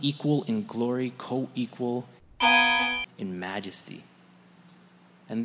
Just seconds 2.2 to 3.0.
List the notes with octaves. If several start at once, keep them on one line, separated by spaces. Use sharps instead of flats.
B3 F5 G#5 A#5 B5 D7 G7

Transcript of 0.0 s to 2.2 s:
equal in glory, co equal